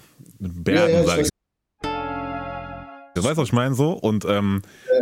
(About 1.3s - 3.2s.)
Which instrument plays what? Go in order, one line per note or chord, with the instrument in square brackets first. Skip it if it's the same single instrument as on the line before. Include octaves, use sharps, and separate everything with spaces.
[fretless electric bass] F1 D4 [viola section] C#4 F5 G#5 [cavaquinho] A4